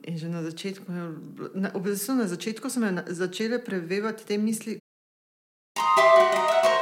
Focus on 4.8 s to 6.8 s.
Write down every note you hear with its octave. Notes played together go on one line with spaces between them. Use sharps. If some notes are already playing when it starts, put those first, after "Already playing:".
A#5 C6 D#6
G4 E5 C6 D6
F#4 F#5
D#5 A#5
E5 F#5
A#4 C5 C#6